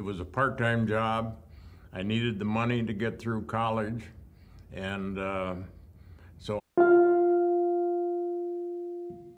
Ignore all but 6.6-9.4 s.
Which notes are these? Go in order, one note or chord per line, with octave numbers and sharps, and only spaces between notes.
F4 F5